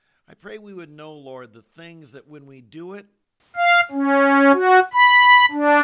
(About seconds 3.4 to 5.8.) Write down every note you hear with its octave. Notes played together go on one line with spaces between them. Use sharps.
F5
C#4
F#4
B5
D4